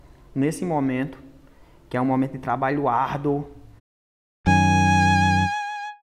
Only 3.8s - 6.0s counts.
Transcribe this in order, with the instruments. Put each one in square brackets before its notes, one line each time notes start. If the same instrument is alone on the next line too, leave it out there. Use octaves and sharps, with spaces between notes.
[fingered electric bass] F#2 D#3 [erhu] G#5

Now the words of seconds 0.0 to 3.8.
nesse momento, que é um momento de trabalho árduo,